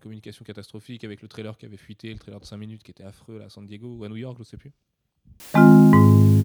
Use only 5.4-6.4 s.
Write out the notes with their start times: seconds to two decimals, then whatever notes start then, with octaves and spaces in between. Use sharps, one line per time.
5.54 D#3 G#3 C4 F4
5.93 G#2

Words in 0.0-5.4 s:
communication catastrophique avec le trailer qui avait fuité, le trailer de 5 minutes qui était affreux à San Diego ou à New York, je sais plus.